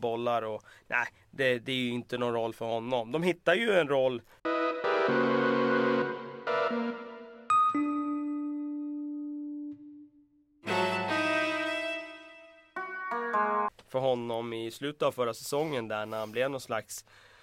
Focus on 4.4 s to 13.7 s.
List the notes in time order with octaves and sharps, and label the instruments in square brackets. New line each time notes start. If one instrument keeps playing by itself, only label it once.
[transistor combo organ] E4 B4 D#5
G4 G#4 A#4 B4 D5 E5
C#3 A#3 F#4 B4 C5
A#4 B4 D5 E5 F5
A#3
[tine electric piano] D#6
D4
[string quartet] G#2 F3 F#3 E5 A5
D#4 E4 E5
E5
[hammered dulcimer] F#4
A#3
G#3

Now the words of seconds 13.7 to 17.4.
för honom i slutet av förra säsongen där när han blev någon slags